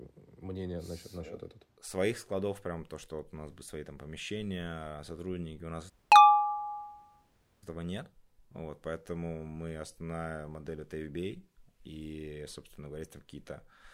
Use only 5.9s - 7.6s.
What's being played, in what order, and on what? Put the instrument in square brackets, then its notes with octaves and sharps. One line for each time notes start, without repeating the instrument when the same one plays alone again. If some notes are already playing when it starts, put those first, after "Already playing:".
[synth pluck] G#5 D6